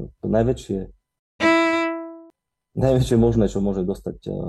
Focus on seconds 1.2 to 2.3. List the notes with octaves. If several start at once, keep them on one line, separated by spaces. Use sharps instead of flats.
E4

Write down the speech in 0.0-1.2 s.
to najväčšie,